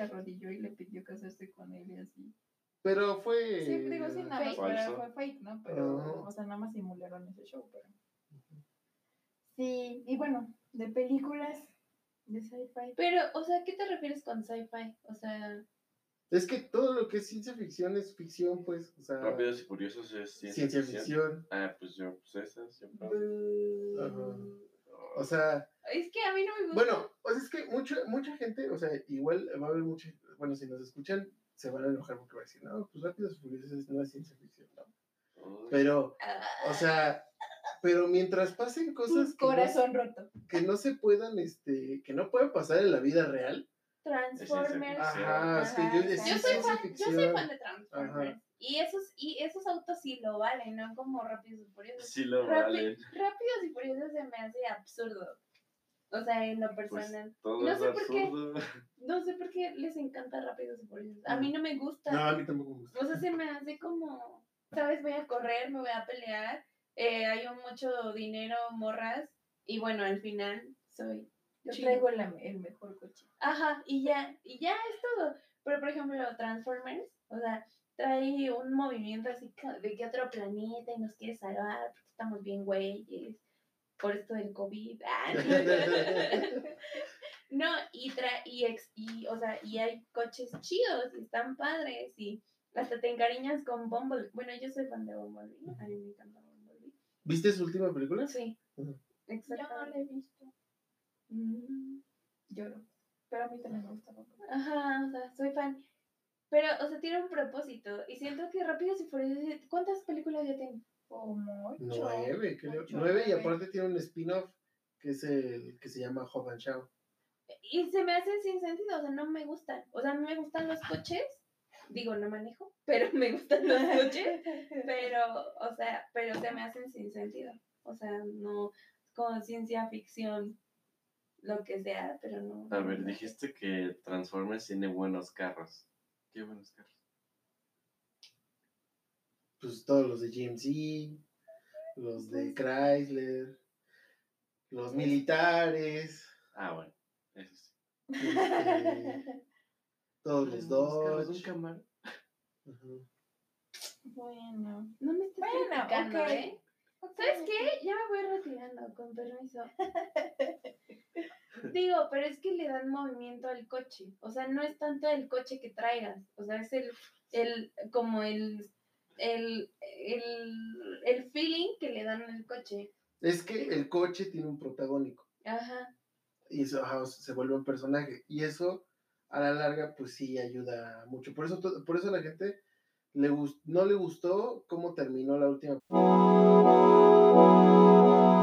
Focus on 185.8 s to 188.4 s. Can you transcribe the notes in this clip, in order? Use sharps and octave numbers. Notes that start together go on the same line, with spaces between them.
F#3 B3 E4 G#4
F#3 B3 E4 G#4
F#3 B3 E4 G#4
F#3 B3 E4 G#4